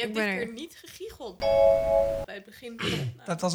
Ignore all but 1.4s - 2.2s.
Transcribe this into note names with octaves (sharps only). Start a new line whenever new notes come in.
C#5 E5 G#5